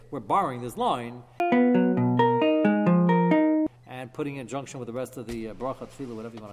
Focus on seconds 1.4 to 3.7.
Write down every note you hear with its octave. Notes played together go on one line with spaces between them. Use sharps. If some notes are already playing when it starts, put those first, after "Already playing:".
Already playing: F4
B3
F#3
B2
A#4
D#4
G#3
F3
A#4
D#4